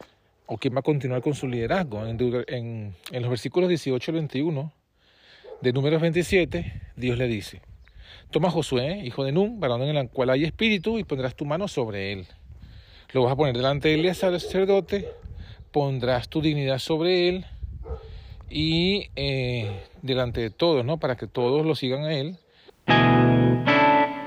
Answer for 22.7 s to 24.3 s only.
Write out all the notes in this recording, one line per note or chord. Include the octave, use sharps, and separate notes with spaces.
D2 B2 E3 D#5 G#5
C#4 D4 E4 A4